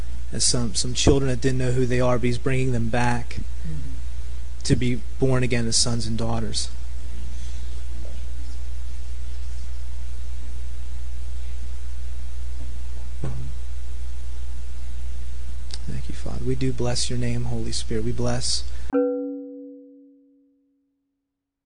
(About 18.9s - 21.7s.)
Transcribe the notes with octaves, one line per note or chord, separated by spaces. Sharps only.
C#4 B4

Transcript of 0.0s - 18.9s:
and some, some children that didn't know who they are, but He's bringing them back mm-hmm. to be born again as sons and daughters. Thank you, Father. We do bless your name, Holy Spirit. We bless,